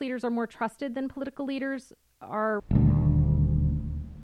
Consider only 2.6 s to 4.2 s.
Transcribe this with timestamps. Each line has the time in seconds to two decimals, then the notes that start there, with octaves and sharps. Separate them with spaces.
2.71 D#1 D2